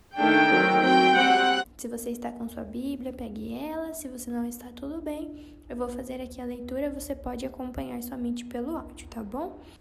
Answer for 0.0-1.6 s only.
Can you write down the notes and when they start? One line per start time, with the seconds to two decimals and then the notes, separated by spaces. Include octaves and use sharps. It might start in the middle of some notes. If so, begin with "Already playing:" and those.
0.17 D#3 A3 D4 G5
0.50 D#3 F#3 C4
0.83 F#3 C4 G5
1.16 G3 C4 F#5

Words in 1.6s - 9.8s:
Se você está com sua Bíblia, pegue ela. Se você não está, tudo bem. Eu vou fazer aqui a leitura, você pode acompanhar somente pelo áudio, tá bom?